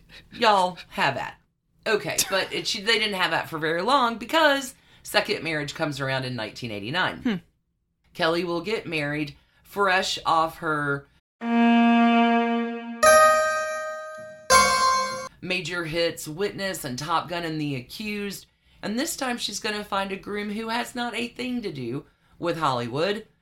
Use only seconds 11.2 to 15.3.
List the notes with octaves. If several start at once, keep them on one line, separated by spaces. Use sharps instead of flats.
A#3
D#5 G5
C5 F5 C6 C#6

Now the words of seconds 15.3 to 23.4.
major hits Witness and Top Gun and The Accused, and this time she's going to find a groom who has not a thing to do with Hollywood.